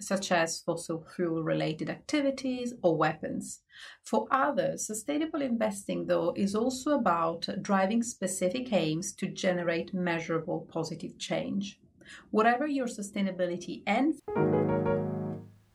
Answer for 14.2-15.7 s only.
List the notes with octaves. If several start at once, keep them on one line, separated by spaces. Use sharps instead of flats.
G#4
G#2 D#3 F#3 A#3 F#4 A#4
G#4 B4
A#4 C#5
A#4 C#5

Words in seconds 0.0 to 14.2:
such as fossil fuel related activities or weapons. For others, sustainable investing, though, is also about driving specific aims to generate measurable positive change. Whatever your sustainability and